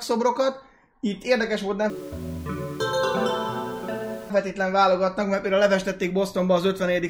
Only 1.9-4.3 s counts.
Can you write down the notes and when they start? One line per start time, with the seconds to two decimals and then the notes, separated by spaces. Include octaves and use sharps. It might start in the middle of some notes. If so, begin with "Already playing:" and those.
Already playing: D3 F#3
2.12 E2
2.46 D3 F#3
2.80 B2 A4 C5
2.93 C5
3.03 G4 B4
3.15 F#3 A3
3.26 A4
3.49 B2
3.83 F#3
3.88 A3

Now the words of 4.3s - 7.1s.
feltétlen válogatnak, mert például lefestették Bostonba az 54.